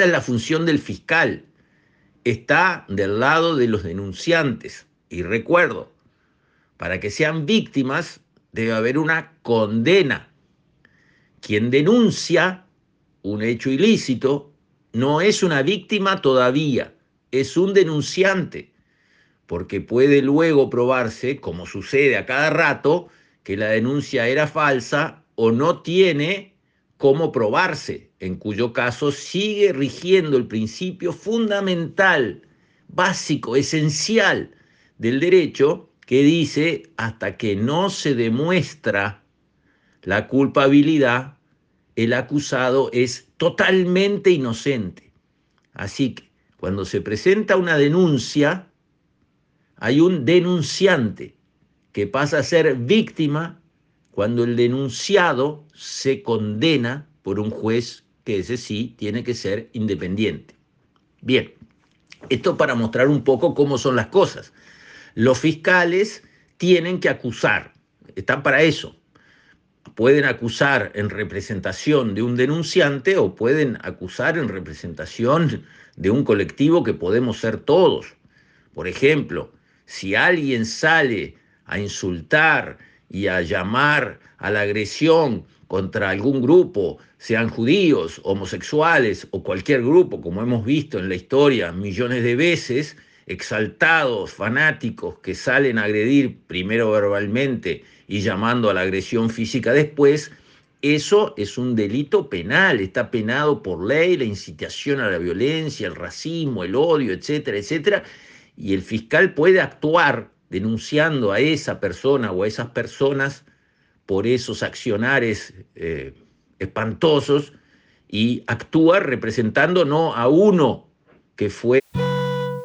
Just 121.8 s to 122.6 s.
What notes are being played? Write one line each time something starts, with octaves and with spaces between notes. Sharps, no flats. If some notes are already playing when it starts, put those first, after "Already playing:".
C#3 F#3 B4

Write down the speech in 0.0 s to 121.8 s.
es la función del fiscal. Está del lado de los denunciantes. Y recuerdo, para que sean víctimas debe haber una condena. Quien denuncia un hecho ilícito no es una víctima todavía, es un denunciante porque puede luego probarse, como sucede a cada rato, que la denuncia era falsa o no tiene cómo probarse, en cuyo caso sigue rigiendo el principio fundamental, básico, esencial del derecho, que dice, hasta que no se demuestra la culpabilidad, el acusado es totalmente inocente. Así que cuando se presenta una denuncia, hay un denunciante que pasa a ser víctima cuando el denunciado se condena por un juez que ese sí tiene que ser independiente. Bien, esto para mostrar un poco cómo son las cosas. Los fiscales tienen que acusar, están para eso. Pueden acusar en representación de un denunciante o pueden acusar en representación de un colectivo que podemos ser todos. Por ejemplo, si alguien sale a insultar y a llamar a la agresión contra algún grupo, sean judíos, homosexuales o cualquier grupo, como hemos visto en la historia millones de veces, exaltados, fanáticos que salen a agredir primero verbalmente y llamando a la agresión física después, eso es un delito penal, está penado por ley, la incitación a la violencia, el racismo, el odio, etcétera, etcétera, y el fiscal puede actuar denunciando a esa persona o a esas personas por esos accionares eh, espantosos y actúa representando no a uno que fue,